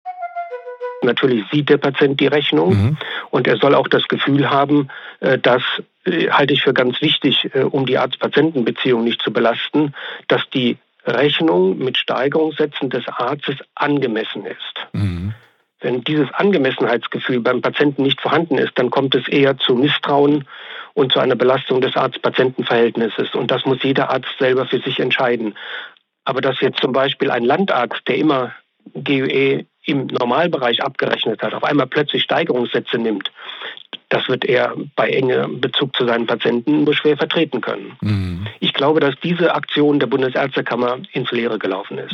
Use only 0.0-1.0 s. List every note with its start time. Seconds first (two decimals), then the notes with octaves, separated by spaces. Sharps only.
0.05 F#5
0.20 F5
0.35 F5
0.50 B4
0.65 B4
0.81 B4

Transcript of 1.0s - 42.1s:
Natürlich sieht der Patient die Rechnung mhm. und er soll auch das Gefühl haben, äh, dass äh, halte ich für ganz wichtig, um die Arzt-Patienten-Beziehung nicht zu belasten, dass die Rechnung mit Steigerungssätzen des Arztes angemessen ist. Mhm. Wenn dieses Angemessenheitsgefühl beim Patienten nicht vorhanden ist, dann kommt es eher zu Misstrauen und zu einer Belastung des Arzt-Patienten-Verhältnisses. Und das muss jeder Arzt selber für sich entscheiden. Aber dass jetzt zum Beispiel ein Landarzt, der immer GUE im Normalbereich abgerechnet hat, auf einmal plötzlich Steigerungssätze nimmt, das wird er bei engem Bezug zu seinen Patienten nur schwer vertreten können. Mhm. Ich glaube, dass diese Aktion der Bundesärztekammer ins Leere gelaufen ist.